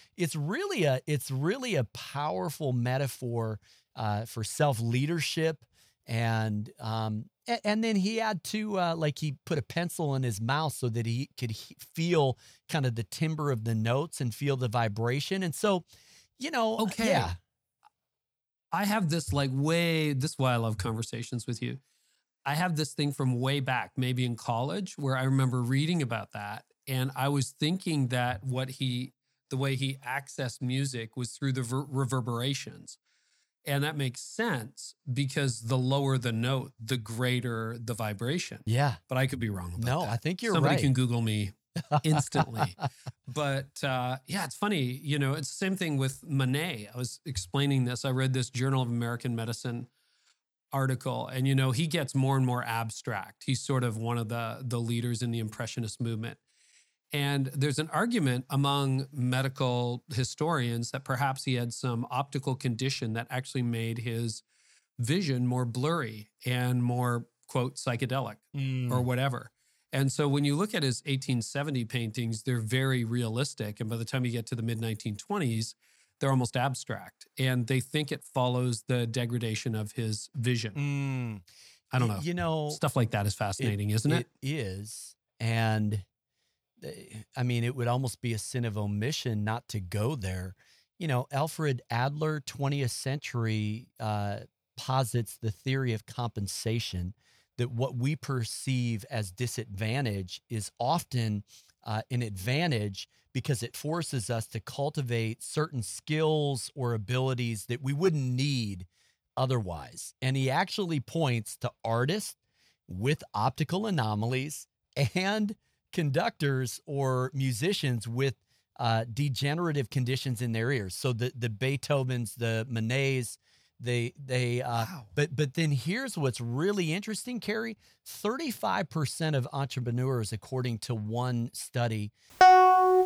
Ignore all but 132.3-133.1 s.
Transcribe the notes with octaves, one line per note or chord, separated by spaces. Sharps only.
F#4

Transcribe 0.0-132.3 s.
It's really a it's really a powerful metaphor uh, for self leadership and um and, then he had to uh, like he put a pencil in his mouth so that he could he feel kind of the timbre of the notes and feel the vibration. And so you know okay. yeah i have this like way this is why i love conversations with you I have this thing from way back, maybe in college, where I remember reading about that. And I was thinking that what he, the way he accessed music was through the ver- reverberations. And that makes sense because the lower the note, the greater the vibration. Yeah. But I could be wrong no, that. No, I think you're Somebody right. can Google me instantly. but uh, yeah, it's funny. You know, it's the same thing with Monet. I was explaining this. I read this Journal of American Medicine article and you know he gets more and more abstract he's sort of one of the the leaders in the impressionist movement and there's an argument among medical historians that perhaps he had some optical condition that actually made his vision more blurry and more quote psychedelic mm. or whatever and so when you look at his 1870 paintings they're very realistic and by the time you get to the mid 1920s they're almost abstract and they think it follows the degradation of his vision. Mm. I don't know. You know, stuff like that is fascinating, is not it? It is. And I mean, it would almost be a sin of omission not to go there. You know, Alfred Adler, 20th century, uh, posits the theory of compensation that what we perceive as disadvantage is often uh, an advantage because it forces us to cultivate certain skills or abilities that we wouldn't need otherwise. And he actually points to artists with optical anomalies and conductors or musicians with uh, degenerative conditions in their ears. So the the Beethovens, the Monets, they they uh, wow. but but then here's what's really interesting, Carey. 35% of entrepreneurs, according to one study,